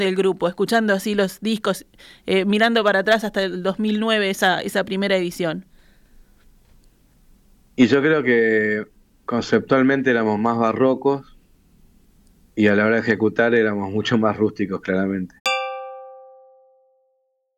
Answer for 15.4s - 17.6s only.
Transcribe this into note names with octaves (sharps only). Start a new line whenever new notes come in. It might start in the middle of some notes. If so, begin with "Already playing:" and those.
C5 G5 D6 D7 E7 F7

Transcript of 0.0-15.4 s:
del grupo, escuchando así los discos, eh, mirando para atrás hasta el 2009, esa, esa primera edición? Y yo creo que conceptualmente éramos más barrocos y a la hora de ejecutar éramos mucho más rústicos, claramente.